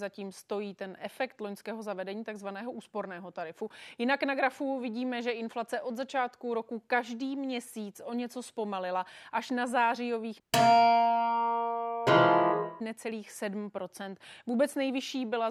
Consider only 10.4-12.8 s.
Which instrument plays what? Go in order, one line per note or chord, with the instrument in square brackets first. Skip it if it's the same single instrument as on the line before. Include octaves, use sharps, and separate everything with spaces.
[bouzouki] A#3
[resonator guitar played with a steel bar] E3 F3 G#3